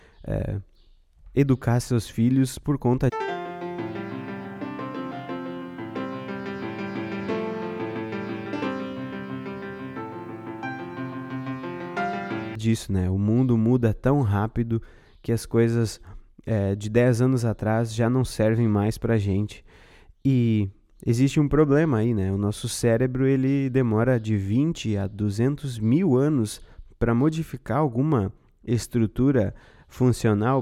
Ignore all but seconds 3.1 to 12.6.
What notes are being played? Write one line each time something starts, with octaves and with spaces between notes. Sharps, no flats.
A4
G4
F3 F4
F3
F3
A2
G3
C3
G3
G3
C3 D4
C3 C4
F3 C4
C3 F4
F3 C4
F3
F3
A2
G3 C4
C3
G3
G3
A2
G3
A2
G3
F3 A3
F3
F3
A2
A2
G3
A2
G3
D4
G3 C4
G3
C3
G3
C3
G3
G3
C3
A2 A4
F3
A2
A2
C3 G5
F3
C3
C3
C3
C3
F3
F3
G3 F5
G3
A2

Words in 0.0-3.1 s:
é, educar seus filhos por conta